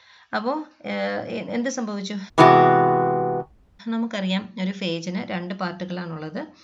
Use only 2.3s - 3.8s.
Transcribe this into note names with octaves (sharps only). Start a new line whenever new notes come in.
C3 E3 G#3 B3 F#4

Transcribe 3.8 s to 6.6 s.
നമുക്കറിയാം ഒരു ഫേജിന് രണ്ട് പാർട്ടുകളാണുള്ളത്.